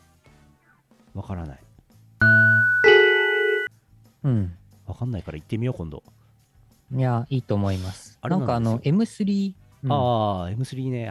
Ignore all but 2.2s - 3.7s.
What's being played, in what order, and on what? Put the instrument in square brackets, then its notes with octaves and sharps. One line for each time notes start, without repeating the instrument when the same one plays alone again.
[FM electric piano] A2 [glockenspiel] F#6
[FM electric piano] F#4 G#4 A4 [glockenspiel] B6 F#7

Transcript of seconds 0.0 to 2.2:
わからない。